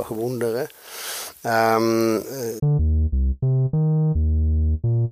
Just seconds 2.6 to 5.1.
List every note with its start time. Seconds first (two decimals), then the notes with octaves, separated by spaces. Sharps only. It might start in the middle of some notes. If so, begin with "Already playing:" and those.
2.62 D3
2.79 D#2
3.12 C2
3.42 C3
3.73 D#3
4.15 D#2
4.84 A#2